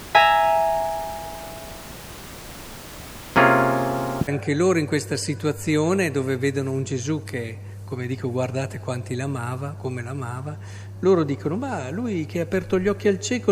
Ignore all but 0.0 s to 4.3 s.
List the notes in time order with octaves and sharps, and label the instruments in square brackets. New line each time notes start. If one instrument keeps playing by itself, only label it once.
[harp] E5 G#5 A#5
[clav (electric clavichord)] C3 A#3 C#4 F4 G#4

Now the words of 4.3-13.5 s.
anche loro in questa situazione dove vedono un Gesù che, come dico, guardate quanti l'amava, come l'amava, loro dicono, ma lui che ha aperto gli occhi al cieco